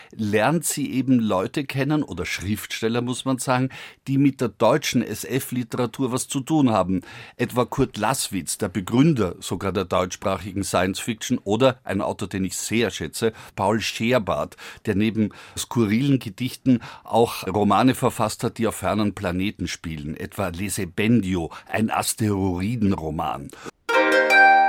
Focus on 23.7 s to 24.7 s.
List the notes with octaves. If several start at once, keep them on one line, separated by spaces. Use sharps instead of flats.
A#4
A#3 D#4 G4 C5
C5
G5